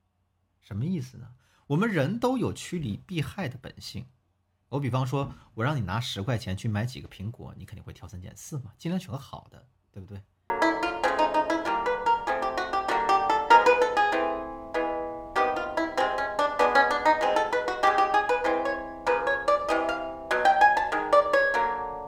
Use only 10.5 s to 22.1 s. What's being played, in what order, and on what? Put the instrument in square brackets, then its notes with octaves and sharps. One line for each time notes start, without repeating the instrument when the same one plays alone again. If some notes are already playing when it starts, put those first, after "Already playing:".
Already playing: [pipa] D3 F#3 A#3
E4
F4
C#3 F3 A3 C4
D#4
D#4
E4
D3 G3 A#3 F4
B4
A#4
F3 A3 C4 G#4
G4
F#4
G4
D3 G3 A#3 F#4
G4
A4
F3 G#3 B3 A#4
B4
A4
G#4
E3 A3 C4
E3 G#3 B3
C3 D#3 G3 B3 G4
F4
E4
C3 F3 G#3 C4
C#4
D4
B2 G#3 B3 D4
C#4
D4
D#4
B2 G#3 C4
A4
B4
F#4
C#3 F3 G#3 G4
G4
G#4
B4
E3 G#3 C4 C5
C#5
C#3 F3 A#3 B4
C#5
D5
C3 E3 D#5
F5
B2 F#3
G5
G#5
A5
D#3 G#3
D5
C#5
D3 F#3 A#3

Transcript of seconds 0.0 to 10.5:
什么意思呢？我们人都有趋利避害的本性。我比方说，我让你拿十块钱去买几个苹果，你肯定会挑三拣四嘛，尽量选个好的，对不对？